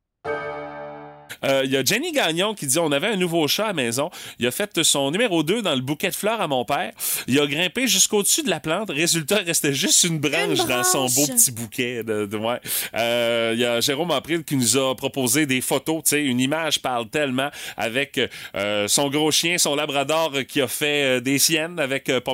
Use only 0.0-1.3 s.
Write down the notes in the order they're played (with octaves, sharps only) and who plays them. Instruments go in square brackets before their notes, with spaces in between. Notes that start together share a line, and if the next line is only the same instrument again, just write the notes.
[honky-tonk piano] D2 A4 D5 D#6 G6 C#7